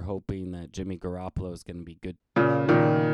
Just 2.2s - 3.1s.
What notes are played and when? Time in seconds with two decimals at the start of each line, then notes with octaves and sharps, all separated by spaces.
2.36 A#2 C#3
2.69 A#2 D#3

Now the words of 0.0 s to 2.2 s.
hoping that Jimmy Garoppolo is going to be good